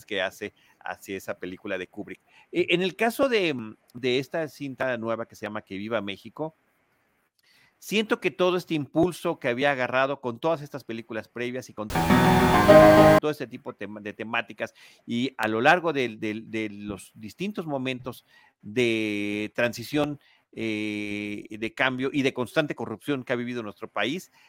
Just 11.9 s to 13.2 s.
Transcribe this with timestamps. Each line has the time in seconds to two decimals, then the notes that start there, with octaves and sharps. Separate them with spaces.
11.95 E2
12.10 B2 F#3
12.24 E2
12.39 B2 F#3
12.54 G#2
12.68 D#3 G#3 C4 D#4
12.82 G#2
12.97 D#3 G#3 C4 D#4